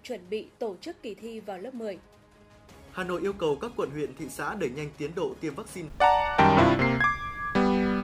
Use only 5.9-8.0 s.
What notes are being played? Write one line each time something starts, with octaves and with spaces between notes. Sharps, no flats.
D5 F#5 A5 A#5
F#2 D#3 G3 A#4 G5 A5
G2 C3 E4 F4
C3 A#3 C7
D6 G#6
G3 B3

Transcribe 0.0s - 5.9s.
chuẩn bị tổ chức kỳ thi vào lớp 10. Hà Nội yêu cầu các quận huyện, thị xã đẩy nhanh tiến độ tiêm vaccine